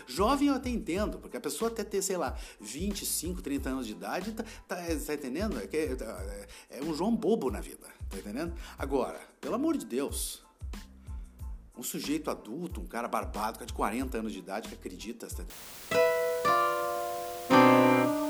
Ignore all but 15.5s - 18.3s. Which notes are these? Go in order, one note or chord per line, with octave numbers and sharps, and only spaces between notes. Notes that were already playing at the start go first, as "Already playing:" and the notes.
B4 E5
F4 D5
B2 C4 D4 D#4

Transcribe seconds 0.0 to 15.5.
Jovem eu até entendo, porque a pessoa até ter, sei lá, 25, 30 anos de idade, tá, tá, tá entendendo? É, é, é um João bobo na vida, tá entendendo? Agora, pelo amor de Deus, um sujeito adulto, um cara barbado, cara de 40 anos de idade que acredita, tá